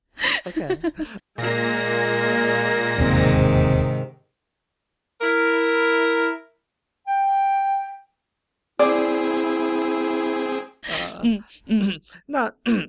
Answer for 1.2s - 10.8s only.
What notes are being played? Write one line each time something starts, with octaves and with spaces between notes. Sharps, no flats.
A#2 G#3 A#3 A#6
E1 D#2 G#2 C3 D#3 C4
E4 A#4
G5
C4 E4 G#4 D5